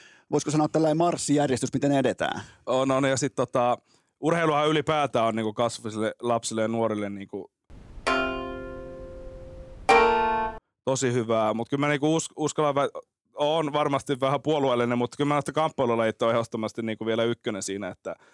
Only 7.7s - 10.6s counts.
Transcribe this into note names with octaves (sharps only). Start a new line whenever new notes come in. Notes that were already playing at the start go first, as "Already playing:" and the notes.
C3 F4
A3 A#3 F4 G5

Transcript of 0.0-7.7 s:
voisiko sanoa tällainen marssijärjestys, miten edetään. On, on ja sitten tota, urheiluhan ylipäätään on niin kasvisille lapsille ja nuorille niin kuin